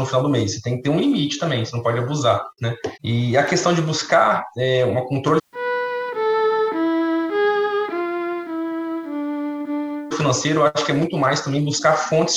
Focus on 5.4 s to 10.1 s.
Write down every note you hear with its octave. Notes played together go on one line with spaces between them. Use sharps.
B4
A4
E4
G#4
F4
E4
D4
D4